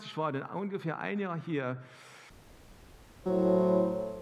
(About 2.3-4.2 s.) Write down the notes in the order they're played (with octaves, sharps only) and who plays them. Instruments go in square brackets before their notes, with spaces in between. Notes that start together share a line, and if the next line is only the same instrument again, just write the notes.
[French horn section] A2 E4 C5 [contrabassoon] F#3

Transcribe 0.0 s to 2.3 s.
Ich war dann ungefähr ein Jahr hier.